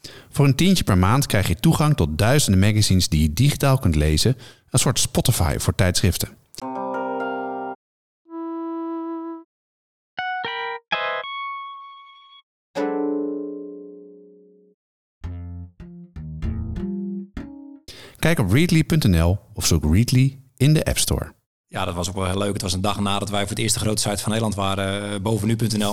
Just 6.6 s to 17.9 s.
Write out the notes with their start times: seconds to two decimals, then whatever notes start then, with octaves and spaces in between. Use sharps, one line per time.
6.62 C3
6.75 G3
6.94 A#4
7.20 F5
8.28 E4
10.19 F#5
10.45 A#4 G5 B5
10.92 B4 C5 D#5 E5 G#5
11.24 C#6
12.75 F#3 G#3 C4 D4 A4 B4
15.24 F2
15.80 F3
16.16 D#2
16.42 D1 E2
16.76 F3 G3
17.37 C#4 D#4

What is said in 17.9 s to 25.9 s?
Kijk op readly.nl of zoek Readly in de App Store. Ja, dat was ook wel heel leuk. Het was een dag nadat wij voor het eerste grote site van Nederland waren. Uh, boven nu.nl.